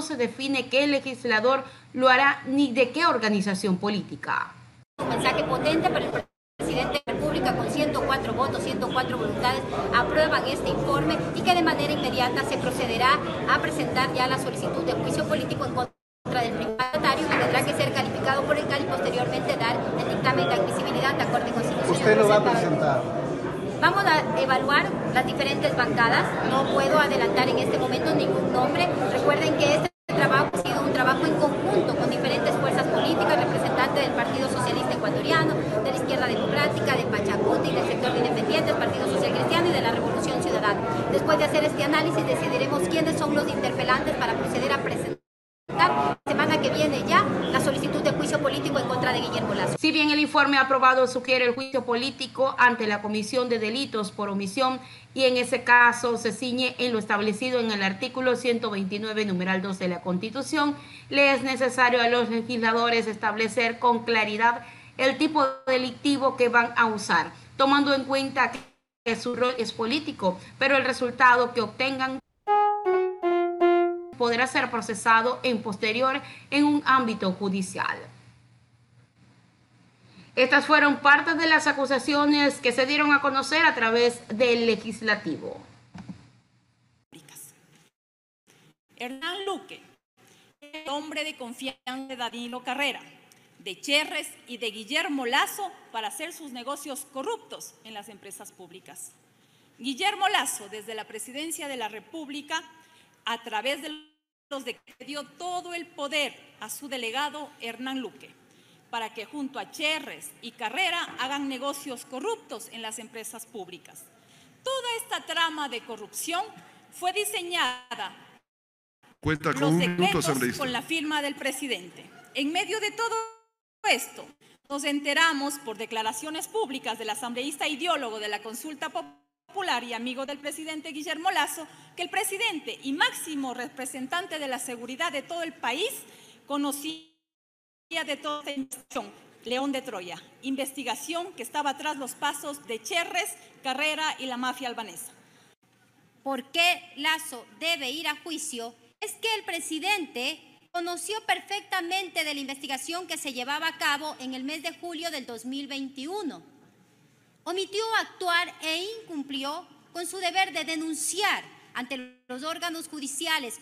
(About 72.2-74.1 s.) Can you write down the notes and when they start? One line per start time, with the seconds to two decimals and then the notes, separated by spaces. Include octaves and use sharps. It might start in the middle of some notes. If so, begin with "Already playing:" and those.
72.48 G#4
72.86 F#4
73.23 F4
73.61 F4